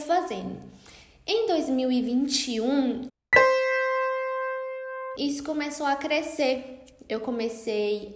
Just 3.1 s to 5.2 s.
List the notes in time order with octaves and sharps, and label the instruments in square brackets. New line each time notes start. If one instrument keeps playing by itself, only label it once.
[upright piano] C5 B6